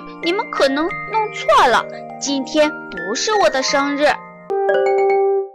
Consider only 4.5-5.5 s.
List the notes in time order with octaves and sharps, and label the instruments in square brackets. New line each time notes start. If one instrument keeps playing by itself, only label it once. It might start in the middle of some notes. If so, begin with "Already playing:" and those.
Already playing: [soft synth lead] G4 [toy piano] A4
[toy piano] D5
C5
G5
G5
G5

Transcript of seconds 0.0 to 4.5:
你们可能弄错了，今天不是我的生日。